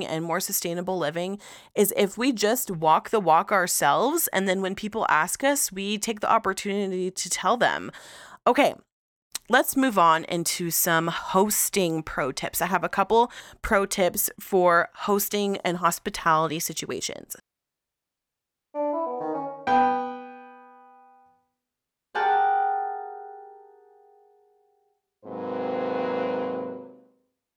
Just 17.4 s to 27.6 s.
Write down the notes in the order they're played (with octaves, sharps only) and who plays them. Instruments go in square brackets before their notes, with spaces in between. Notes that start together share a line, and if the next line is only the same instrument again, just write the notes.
[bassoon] D4
E4
B3
D#3
C#4
[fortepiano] B3 G5
[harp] G4 G#4 A#4 F#5 G5 A5
[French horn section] G#2 C3 F#3 A#3 C4 B4